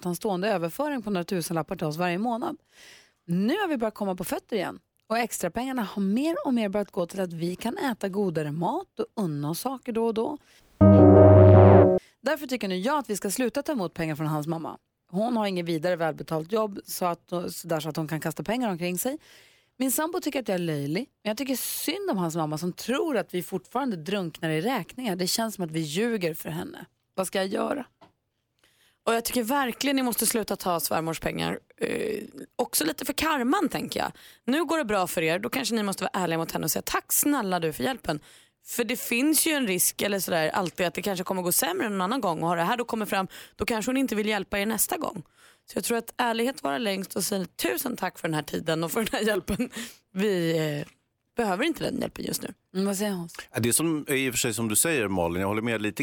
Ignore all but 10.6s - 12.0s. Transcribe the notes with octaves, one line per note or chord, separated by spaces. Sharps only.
G2 D#4
F#3
D#4
F#3
F#3
F#3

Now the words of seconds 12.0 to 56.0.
Därför tycker nu jag att vi ska sluta ta emot pengar från hans mamma. Hon har inget vidare välbetalt jobb så, att, så, där så att hon kan kasta pengar omkring sig. Min sambo tycker att jag är löjlig, men jag tycker synd om hans mamma som tror att vi fortfarande drunknar i räkningar. Det känns som att vi ljuger för henne. Vad ska jag göra? Och jag tycker verkligen ni måste sluta ta svärmors pengar. Eh, också lite för karman tänker jag. Nu går det bra för er, då kanske ni måste vara ärliga mot henne och säga tack snälla du för hjälpen. För det finns ju en risk eller sådär alltid att det kanske kommer gå sämre någon annan gång och har det här då kommer fram då kanske hon inte vill hjälpa er nästa gång. Så jag tror att ärlighet vara längst och säga tusen tack för den här tiden och för den här hjälpen. Vi eh, behöver inte den hjälpen just nu. Mm, vad säger Hans? Det är som, i och för sig som du säger Malin, jag håller med lite